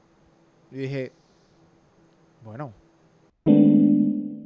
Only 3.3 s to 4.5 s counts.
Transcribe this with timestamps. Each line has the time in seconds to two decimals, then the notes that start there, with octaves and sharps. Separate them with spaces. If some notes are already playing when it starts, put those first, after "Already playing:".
3.46 D#3 G#3 A3 B3 C4 D4